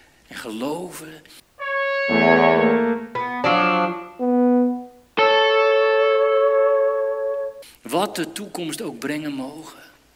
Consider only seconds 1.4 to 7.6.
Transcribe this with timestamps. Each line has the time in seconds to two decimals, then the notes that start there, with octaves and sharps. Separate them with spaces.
1.60 C#5
2.10 E2 A3
2.55 A3 A#3
3.15 B3
3.44 F3 F#3 D4
4.21 B3
5.18 A4 C#5 A5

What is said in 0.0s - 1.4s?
en geloven